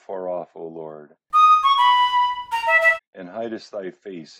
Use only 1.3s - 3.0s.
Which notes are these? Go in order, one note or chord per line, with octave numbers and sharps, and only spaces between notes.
D#6
C#6
B5
A#5
E5
E5